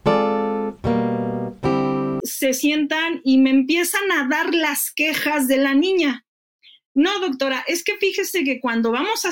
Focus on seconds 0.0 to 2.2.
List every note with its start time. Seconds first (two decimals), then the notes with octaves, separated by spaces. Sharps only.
0.06 G#3 C4 F4 A4 D5
0.84 B2 G3 A#3
1.63 D3 G3 C4 E4 G4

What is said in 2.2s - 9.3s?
se sientan y me empiezan a dar las quejas de la niña. No, doctora, es que fíjese que cuando vamos a